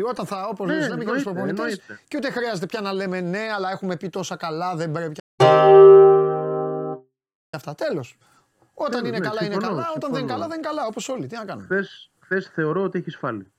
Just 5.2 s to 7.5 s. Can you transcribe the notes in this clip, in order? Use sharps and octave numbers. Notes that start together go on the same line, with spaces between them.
D#3 C4 G4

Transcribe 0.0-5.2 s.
Όταν θα, όπως Ναι, λες, λέμε και του εννοείται, προπονητέ, εννοείται. και ούτε χρειάζεται πια να λέμε ναι, αλλά έχουμε πει τόσα καλά, δεν πρέπει και